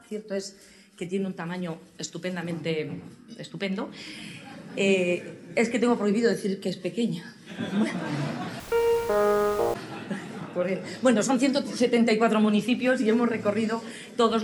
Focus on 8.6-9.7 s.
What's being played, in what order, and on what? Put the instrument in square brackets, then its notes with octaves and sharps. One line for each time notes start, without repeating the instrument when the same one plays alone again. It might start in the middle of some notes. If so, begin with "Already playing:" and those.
[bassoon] A#4
G#3
A#2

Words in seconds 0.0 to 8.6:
cierto es que tiene un tamaño estupendamente estupendo. Eh, es que tengo prohibido decir que es pequeña.